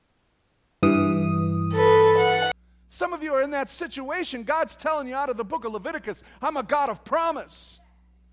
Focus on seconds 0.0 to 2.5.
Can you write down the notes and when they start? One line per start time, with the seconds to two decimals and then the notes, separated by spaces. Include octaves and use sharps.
0.83 G2 E3 D#6
1.74 A4 B4
2.17 F#5